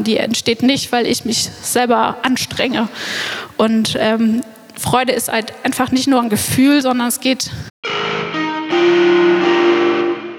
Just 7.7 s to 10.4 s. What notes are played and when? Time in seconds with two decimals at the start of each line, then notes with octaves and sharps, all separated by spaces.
7.85 E2 G#4 A#4
8.34 D#4
8.70 F#3 D#4 F4 G5
9.41 D4 G4 A#4